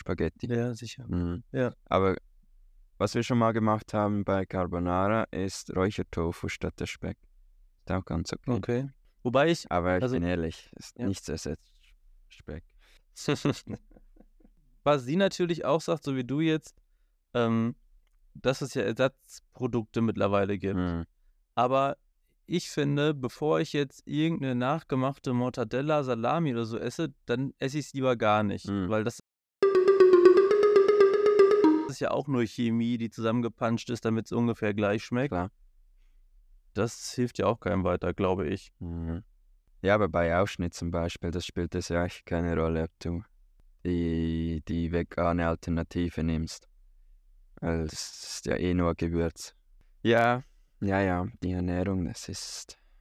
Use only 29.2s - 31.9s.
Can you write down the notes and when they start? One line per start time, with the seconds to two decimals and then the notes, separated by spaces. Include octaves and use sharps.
29.63 G4
29.75 F#4
29.88 G4
30.00 F#4
30.13 F4
30.25 F#4
30.37 G4
30.51 G#4
30.63 G#4
30.76 G4
30.88 G#4
31.00 G4
31.14 G#4
31.26 G#4
31.39 G4
31.51 G#4
31.64 D#4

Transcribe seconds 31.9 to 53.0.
ist ja auch nur Chemie, die zusammengepanscht ist, damit es ungefähr gleich schmeckt. Klar. Das hilft ja auch keinem weiter, glaube ich. Mhm. Ja, aber bei Ausschnitt zum Beispiel, das spielt es ja echt keine Rolle, ob du die, die vegane Alternative nimmst. Weil es ist ja eh nur Gewürz. Ja, ja, ja, die Ernährung, das ist.